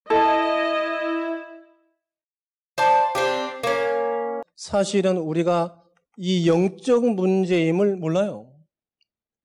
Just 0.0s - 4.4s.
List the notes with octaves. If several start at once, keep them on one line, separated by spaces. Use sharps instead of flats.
E4 A4 D#5
C5 D5 A5
C4 D4 G4
A#3 C#4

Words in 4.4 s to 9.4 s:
사실은 우리가 이 영적 문제임을 몰라요.